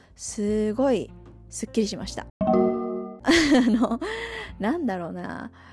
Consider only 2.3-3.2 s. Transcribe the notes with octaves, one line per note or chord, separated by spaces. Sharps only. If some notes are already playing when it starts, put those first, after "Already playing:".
G3
A#3
F#4